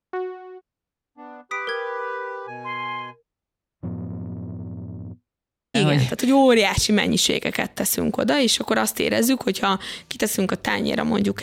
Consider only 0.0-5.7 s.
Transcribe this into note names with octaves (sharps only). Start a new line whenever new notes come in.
F#4
B3 D4
G4 B4 D#6 B6 D7
A#4 G#6
B2 G#5
C6
F#2 A2 F3 B3